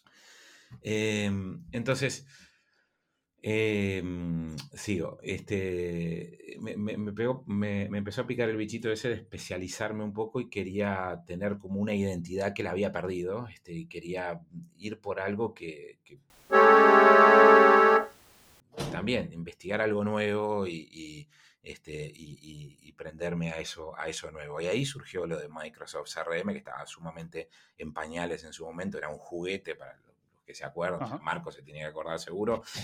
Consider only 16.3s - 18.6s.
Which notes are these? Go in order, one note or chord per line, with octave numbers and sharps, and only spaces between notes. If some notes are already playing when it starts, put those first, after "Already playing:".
G#3 A3 C#4 G4 A4 C#5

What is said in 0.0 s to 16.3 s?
Em, entonces, Em, sigo. Este, me, me, empezó a picar el bichito ese de especializarme un poco y quería tener como una identidad que la había perdido. Este, y quería ir por algo que,